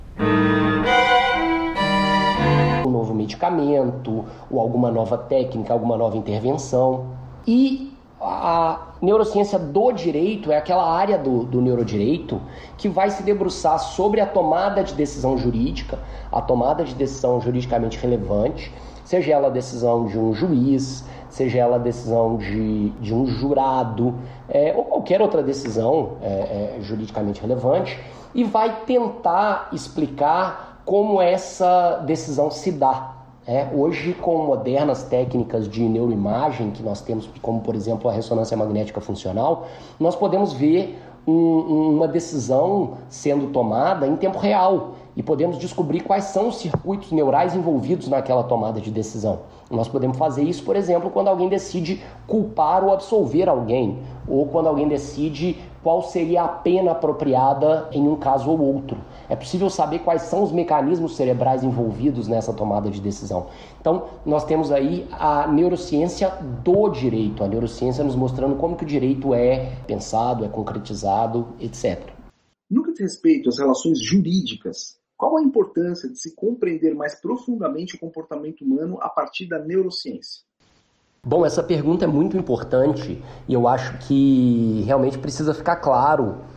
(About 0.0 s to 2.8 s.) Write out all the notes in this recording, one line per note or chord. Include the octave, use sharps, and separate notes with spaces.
A2 D#3 G3 A3
B4 C5 F#5 G5
E4
D#3 G3 D5 B5
D2 D3 B3 F4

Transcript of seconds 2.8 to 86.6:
um novo medicamento, ou alguma nova técnica, alguma nova intervenção. E a neurociência do direito é aquela área do, do neurodireito que vai se debruçar sobre a tomada de decisão jurídica, a tomada de decisão juridicamente relevante, seja ela a decisão de um juiz, seja ela a decisão de, de um jurado, é, ou qualquer outra decisão é, é, juridicamente relevante, e vai tentar explicar como essa decisão se dá é, hoje, com modernas técnicas de neuroimagem que nós temos, como por exemplo a ressonância magnética funcional, nós podemos ver um, uma decisão sendo tomada em tempo real e podemos descobrir quais são os circuitos neurais envolvidos naquela tomada de decisão. Nós podemos fazer isso, por exemplo, quando alguém decide culpar ou absolver alguém, ou quando alguém decide qual seria a pena apropriada em um caso ou outro. É possível saber quais são os mecanismos cerebrais envolvidos nessa tomada de decisão. Então, nós temos aí a neurociência do direito, a neurociência nos mostrando como que o direito é pensado, é concretizado, etc. No que diz respeito às relações jurídicas, qual a importância de se compreender mais profundamente o comportamento humano a partir da neurociência? Bom, essa pergunta é muito importante e eu acho que realmente precisa ficar claro